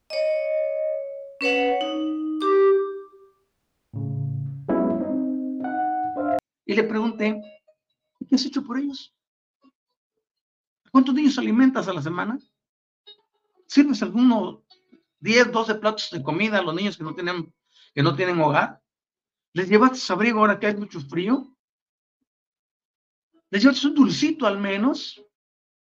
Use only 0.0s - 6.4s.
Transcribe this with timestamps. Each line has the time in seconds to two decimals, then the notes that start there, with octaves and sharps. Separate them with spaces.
0.10 C#5 D#5
1.41 C#4 B4 C#5 F#5
1.81 D#4
2.41 G4 D6
3.94 A2 C#3
4.69 F#3 G#3 B3 C#4 E4
5.00 C4 D#4
5.60 D#4 F#5
6.16 D4 C5 E5 F5